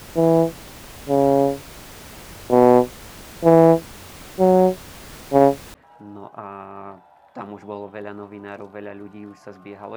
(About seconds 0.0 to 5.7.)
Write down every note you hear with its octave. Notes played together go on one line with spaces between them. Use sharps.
E3
C#3
B2
E3
F#3
C#3